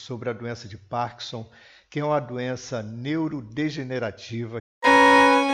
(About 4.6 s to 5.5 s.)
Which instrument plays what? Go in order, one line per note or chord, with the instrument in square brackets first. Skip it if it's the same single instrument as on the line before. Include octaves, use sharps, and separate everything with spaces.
[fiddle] C#4 G#5 [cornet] B4 [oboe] A#5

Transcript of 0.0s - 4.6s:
sobre a doença de Parkinson, que é uma doença neurodegenerativa